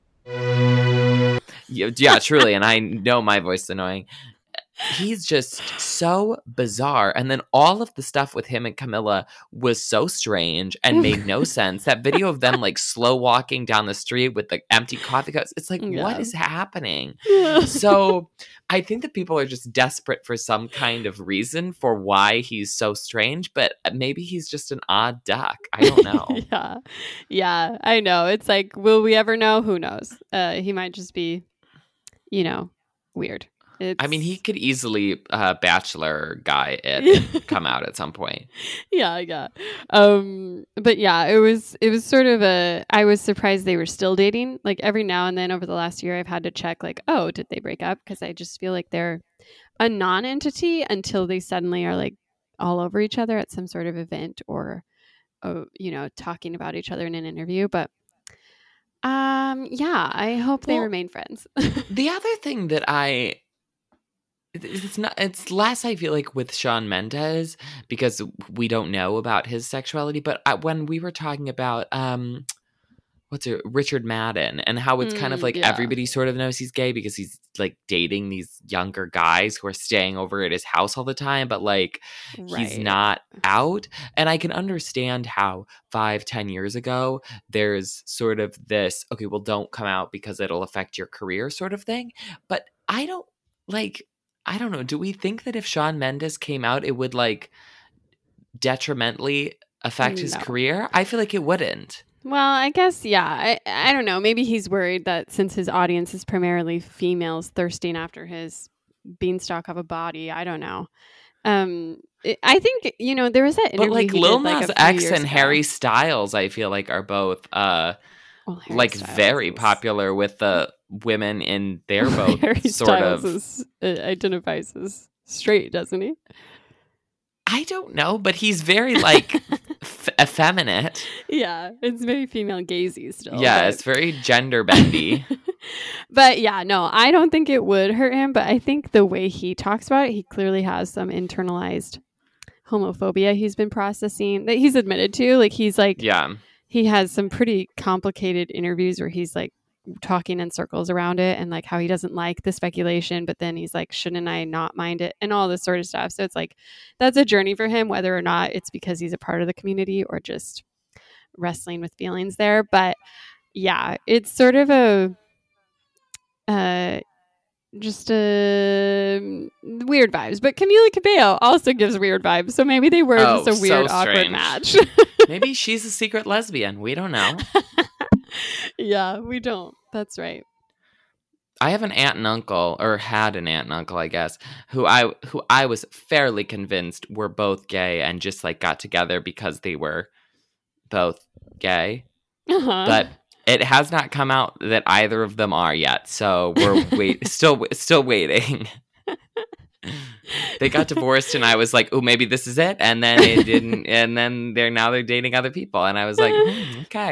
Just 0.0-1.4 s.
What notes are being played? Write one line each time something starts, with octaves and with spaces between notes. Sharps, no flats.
B2 B4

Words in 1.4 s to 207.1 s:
yeah, yeah, truly. And I know my voice is annoying. He's just so bizarre. And then all of the stuff with him and Camila was so strange and made no sense. That video of them like slow walking down the street with the empty coffee cups. It's like, Yeah. what is happening? So I think that people are just desperate for some kind of reason for why he's so strange, but maybe he's just an odd duck. I don't know. yeah. Yeah, I know. It's like, will we ever know? Who knows? Uh, he might just be, you know, weird. It's, I mean, he could easily uh, bachelor guy it come out at some point. yeah, yeah. Um, but yeah, it was it was sort of a. I was surprised they were still dating. Like every now and then over the last year, I've had to check, like, oh, did they break up? Because I just feel like they're a non-entity until they suddenly are like all over each other at some sort of event or, uh, you know, talking about each other in an interview. But um, yeah, I hope they Well- remain friends. The other thing that I it's not it's less I feel like with Shawn Mendes because we don't know about his sexuality, but I, when we were talking about um what's it Richard Madden and how it's kind of Mm, like yeah. everybody sort of knows he's gay because he's like dating these younger guys who are staying over at his house all the time, but like he's not out. And i can understand how five ten years ago there's sort of this okay well don't come out because it'll affect your career sort of thing. But i don't like i don't know do we think that if shawn mendes came out it would like detrimentally affect his career i feel like it wouldn't Well, I guess yeah. I I don't know. Maybe he's worried that since his audience is primarily females thirsting after his beanstalk of a body, I don't know. Um, it- I think you know there was that interview. but like lil did, like, nas x and ago. harry styles i feel like are both uh Like Styles very popular with the women in their boat Harry sort Styles of is, uh, identifies as straight, doesn't he? I don't know, but he's very like f- effeminate. Yeah, it's very female gazy still. yeah, but- it's very gender bendy. but yeah, no, I don't think it would hurt him. But I think the way he talks about it, he clearly has some internalized homophobia he's been processing that he's admitted to. Like he's like yeah. He has some pretty complicated interviews where he's like talking in circles around it and like how he doesn't like the speculation, but then he's like, shouldn't I not mind it? And all this sort of stuff. So it's like that's a journey for him, whether or not it's because he's a part of the community or just wrestling with feelings there. But yeah, it's sort of a uh just a weird vibes. But Camila Cabello also gives weird vibes. So maybe they were Oh, just a weird, so awkward match. Maybe she's a secret lesbian. We don't know. yeah, we don't. That's right. I have an aunt and uncle, or had an aunt and uncle, I guess, who I who I was fairly convinced were both gay and just like got together because they were both gay. Uh-huh. But it has not come out that either of them are yet. So we're wait still still waiting. they got divorced and I was like, "Oh, maybe this is it." And then it didn't and then they're now they're dating other people and I was like, "Hmm, "Okay."